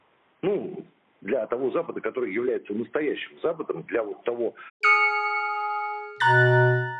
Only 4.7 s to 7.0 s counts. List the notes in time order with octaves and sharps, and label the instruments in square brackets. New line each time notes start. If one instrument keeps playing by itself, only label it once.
[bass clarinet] G#4 [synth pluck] D#6 F6 C#7
[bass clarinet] B2 [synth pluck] A#5 F#6 A6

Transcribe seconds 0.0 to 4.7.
Ну, для того Запада, который является настоящим Западом, для вот того